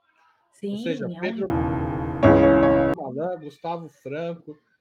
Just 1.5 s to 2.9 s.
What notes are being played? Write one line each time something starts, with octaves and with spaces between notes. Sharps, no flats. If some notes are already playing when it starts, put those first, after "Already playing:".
Already playing: E1 D#2 C#3 E3
C#2 C#3 E3 C#5
C#5
C#5